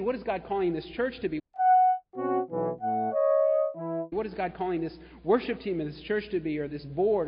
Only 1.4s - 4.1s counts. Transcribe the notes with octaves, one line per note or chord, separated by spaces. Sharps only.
F#5
B2 C4 C#4 F#4
B1 E3
A2 A3 F#5
C#5 D#5
E3 E4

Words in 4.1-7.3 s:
What is God calling this worship team and this church to be, or this board